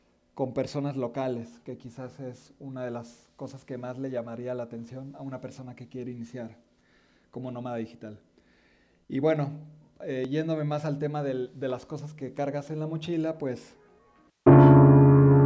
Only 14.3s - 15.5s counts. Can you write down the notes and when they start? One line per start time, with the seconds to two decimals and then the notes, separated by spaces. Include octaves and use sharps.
14.46 F2 C#3 F3 A3 D4